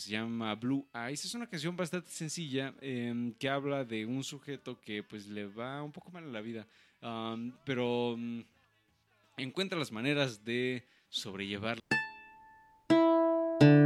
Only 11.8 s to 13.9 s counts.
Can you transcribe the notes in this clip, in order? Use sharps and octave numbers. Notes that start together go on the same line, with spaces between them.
A5
E4
D3